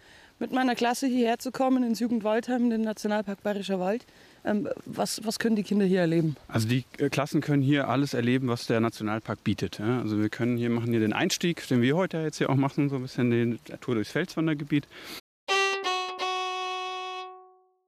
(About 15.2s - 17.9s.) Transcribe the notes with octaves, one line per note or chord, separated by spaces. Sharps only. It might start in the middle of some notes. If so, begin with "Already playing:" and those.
G4
F#4
F#4